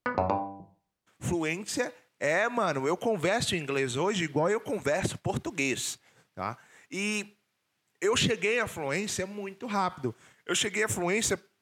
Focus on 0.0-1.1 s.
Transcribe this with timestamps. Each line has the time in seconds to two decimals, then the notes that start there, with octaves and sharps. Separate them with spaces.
0.06 B3
0.18 F#2
0.30 G2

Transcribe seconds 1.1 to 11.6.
Fluência é, mano, eu converso inglês hoje igual eu converso português, tá? E eu cheguei à fluência muito rápido. Eu cheguei à fluência